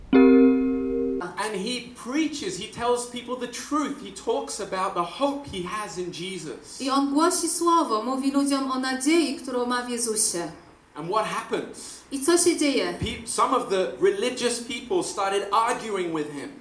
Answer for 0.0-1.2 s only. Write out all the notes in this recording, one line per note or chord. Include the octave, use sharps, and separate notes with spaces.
C4 G4 A#4